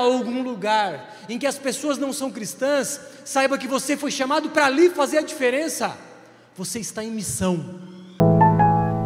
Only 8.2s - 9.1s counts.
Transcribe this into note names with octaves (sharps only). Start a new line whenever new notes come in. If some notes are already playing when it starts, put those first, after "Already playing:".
Already playing: A2 E3 G#3
A5
G#5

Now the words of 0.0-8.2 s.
algum lugar em que as pessoas não são cristãs, saiba que você foi chamado para ali fazer a diferença. Você está em missão.